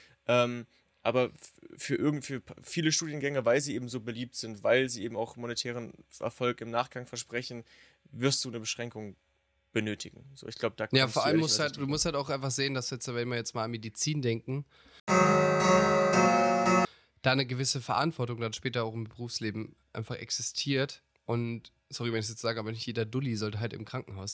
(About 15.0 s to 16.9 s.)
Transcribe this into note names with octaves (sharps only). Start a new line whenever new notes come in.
G#2 D#3 F#3
G#2 D#3 F#3 C#5
A#2 F#3 C5
A#2 F#3